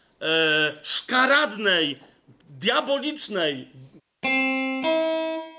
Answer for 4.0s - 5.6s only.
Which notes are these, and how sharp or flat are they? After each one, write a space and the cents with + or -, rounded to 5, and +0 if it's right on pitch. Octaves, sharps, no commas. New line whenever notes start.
C4 +15
E4 -40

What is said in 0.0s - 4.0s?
e, szkaradnej, diabolicznej